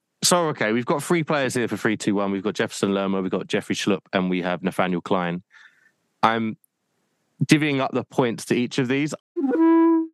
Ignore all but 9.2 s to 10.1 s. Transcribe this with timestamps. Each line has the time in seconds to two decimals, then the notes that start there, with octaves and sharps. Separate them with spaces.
9.36 F4
9.41 C#4
9.46 C4
9.52 B4
9.57 E4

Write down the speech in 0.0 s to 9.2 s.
so okay, we've got three players here for three two one. We've got Jefferson Lerma, we've got Jeffrey Schlupp, and we have Nathaniel Clyne. I'm divvying up the points to each of these.